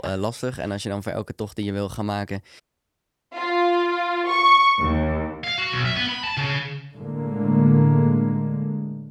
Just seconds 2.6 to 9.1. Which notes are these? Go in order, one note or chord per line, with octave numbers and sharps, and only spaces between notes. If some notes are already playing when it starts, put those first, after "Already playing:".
F4
C#6
D#2
F5
F#4
B1
E5
B3
B5
A5
C#3
A2 D3 G#3 A#3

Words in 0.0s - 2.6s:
eh, lastig. En als je dan voor elke tocht die je wil gaan maken.